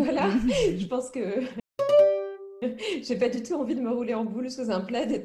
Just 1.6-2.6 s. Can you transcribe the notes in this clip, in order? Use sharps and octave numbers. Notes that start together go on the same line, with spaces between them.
C#5
D5
G4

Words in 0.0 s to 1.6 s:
voilà. je pense que